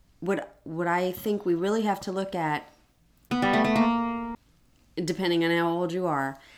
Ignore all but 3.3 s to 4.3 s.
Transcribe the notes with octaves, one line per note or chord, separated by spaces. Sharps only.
B3
G3
A3
A3
A#3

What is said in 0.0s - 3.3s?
what what I think we really have to look at,